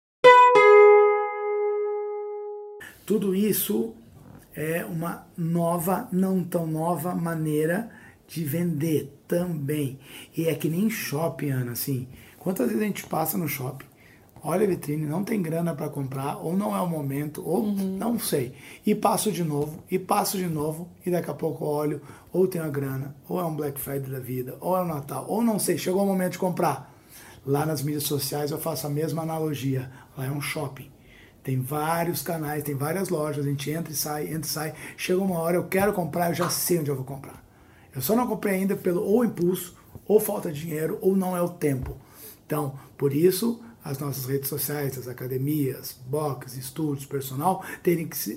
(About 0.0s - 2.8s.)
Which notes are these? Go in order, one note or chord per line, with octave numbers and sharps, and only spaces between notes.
B4
G#4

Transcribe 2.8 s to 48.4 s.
tudo isso é uma nova, não tão nova maneira de vender também. E é que nem shopping, Ana, assim. Quantas vezes a gente passa no shopping olha a vitrine, não tem grana para comprar, ou não é o momento, ou uhum. não sei. E passo de novo, e passo de novo, e daqui a pouco olho, ou tem a grana, ou é um Black Friday da vida, ou é o Natal, ou não sei, chegou o momento de comprar. Lá nas mídias sociais eu faço a mesma analogia. Lá é um shopping. Tem vários canais, tem várias lojas, a gente entra e sai, entra e sai. Chega uma hora, eu quero comprar, eu já sei onde eu vou comprar. Eu só não comprei ainda pelo ou impulso, ou falta de dinheiro, ou não é o tempo. Então, por isso, as nossas redes sociais, as academias, box, estúdios, personal, têm que, ser,